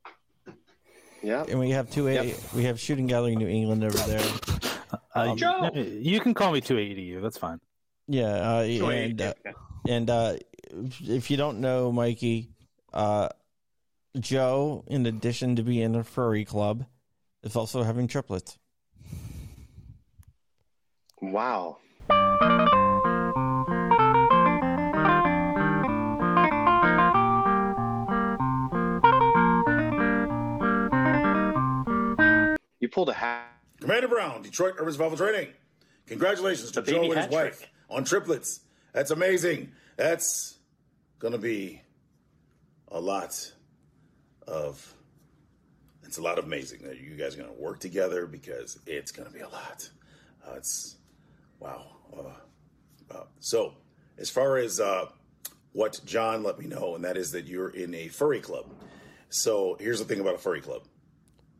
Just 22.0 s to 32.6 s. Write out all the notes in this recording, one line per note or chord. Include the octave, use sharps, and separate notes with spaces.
G2 D5
F3 A#3 D#5
D5
D#5
D5
G2 C5
F3 A#3
C3
F3 A#3
A#4
C3 A4
A#4
F3 A#3 C5
D4
F2 C4
D4
D#3 G3 D#4
G4
F4
F2 D4
D#3 G3
C4
A2 D4
F3 A#3
F4
D#4
A2 D4
F4
F3 A#3 D#4
F4
A#2 G4
G3 A#3
A#2
G3 A#3
C3
F3 A#3
C3 A#4
C5
A#4
F3 A#3
A#2 D4
D#4
D4
G3 A#3
A#2
G3 A#3
C3 C4
D#4
D4
G3 A#3
D#4
C3
G3 A#3
A2 D#4